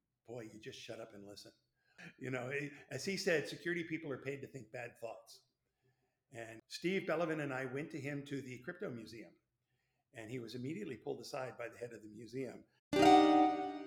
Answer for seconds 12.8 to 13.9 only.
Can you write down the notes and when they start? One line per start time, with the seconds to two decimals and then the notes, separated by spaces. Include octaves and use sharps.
12.93 D4
12.96 G4
12.99 D#4
13.02 F5
13.05 F#5